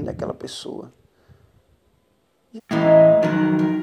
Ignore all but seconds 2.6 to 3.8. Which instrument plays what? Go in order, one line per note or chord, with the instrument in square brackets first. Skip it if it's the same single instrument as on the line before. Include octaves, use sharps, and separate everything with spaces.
[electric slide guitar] A2 E3 [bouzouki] F#3 G#3 D#4
[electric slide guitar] F2 D#3 F#3 [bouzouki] A#4 F#5
[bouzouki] A#4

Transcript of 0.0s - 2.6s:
daquela pessoa. E